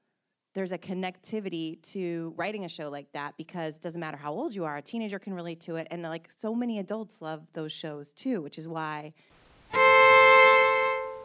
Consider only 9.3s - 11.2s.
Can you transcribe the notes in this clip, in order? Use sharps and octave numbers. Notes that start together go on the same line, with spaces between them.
A4 C5